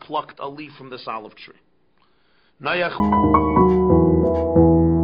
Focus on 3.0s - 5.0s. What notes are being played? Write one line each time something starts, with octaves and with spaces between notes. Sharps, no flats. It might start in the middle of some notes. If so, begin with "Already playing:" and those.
Already playing: D#2 G#3 B5
B5
D#2
C#6
F#3 B5
E2
E3
E2